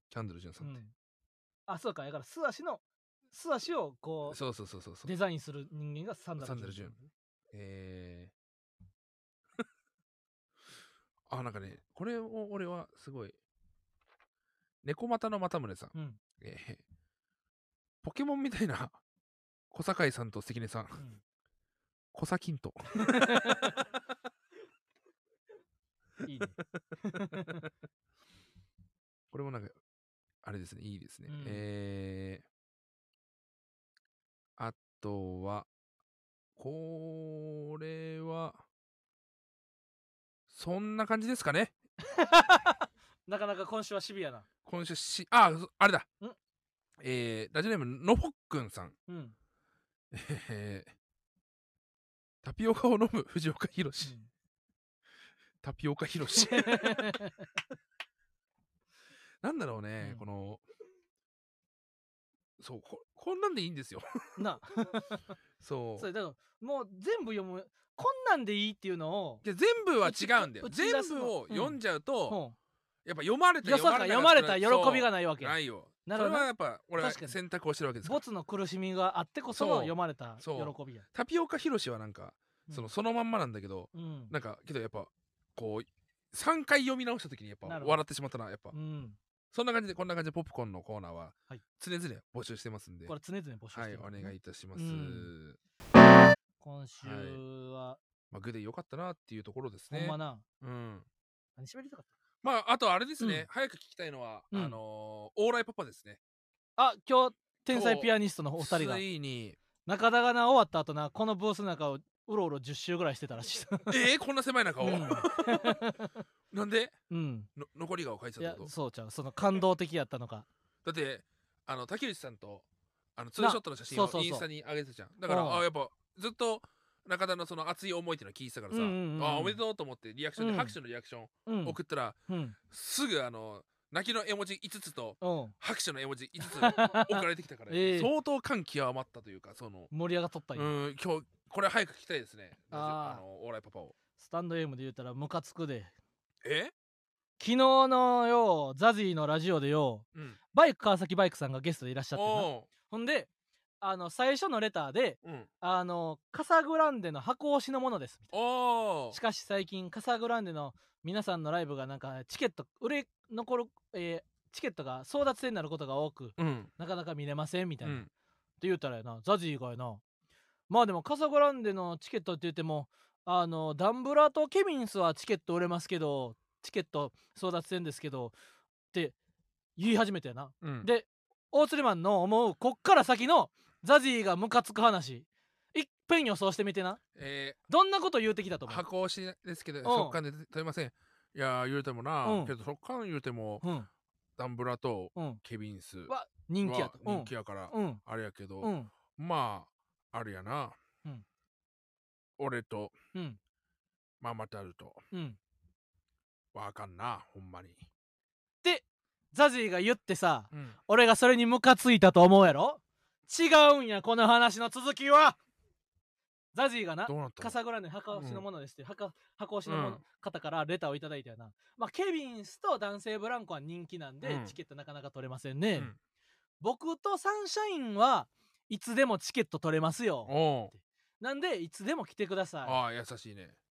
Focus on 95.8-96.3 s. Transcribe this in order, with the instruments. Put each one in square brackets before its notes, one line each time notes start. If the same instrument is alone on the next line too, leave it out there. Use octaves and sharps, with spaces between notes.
[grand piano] B2 F#3 A3 C4 [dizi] D5